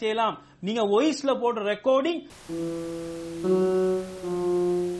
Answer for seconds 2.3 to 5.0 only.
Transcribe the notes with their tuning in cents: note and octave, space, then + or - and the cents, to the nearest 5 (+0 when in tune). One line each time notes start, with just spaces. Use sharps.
E3 +20
F#3 +10
F3 +25